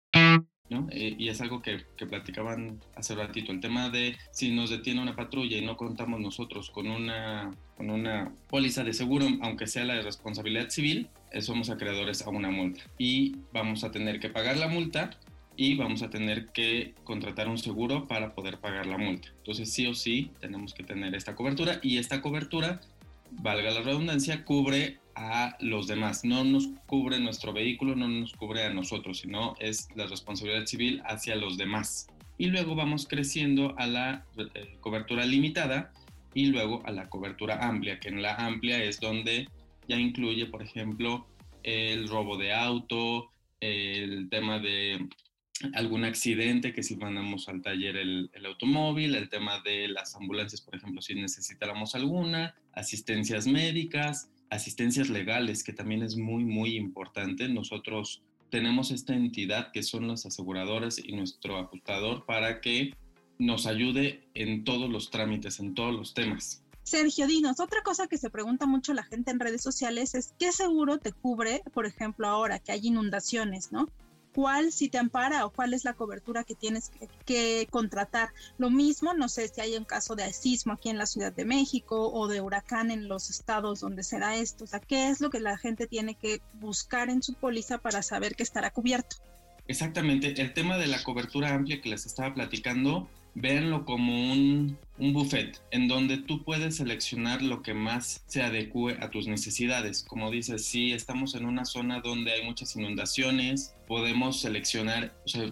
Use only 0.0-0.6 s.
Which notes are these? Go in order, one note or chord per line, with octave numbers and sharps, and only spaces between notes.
E3